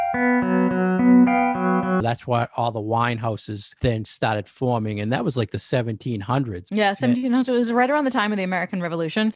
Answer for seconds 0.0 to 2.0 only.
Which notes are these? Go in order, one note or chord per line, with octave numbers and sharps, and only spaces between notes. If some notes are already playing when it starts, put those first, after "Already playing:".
Already playing: F5 G5
B3
F#3
F#3
B3
B3 F5 G5
F#3
F#3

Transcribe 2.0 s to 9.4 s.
that's why all the wine houses then started forming. And that was like the 1700s. Yeah, 1700s. It was right around the time of the American Revolution.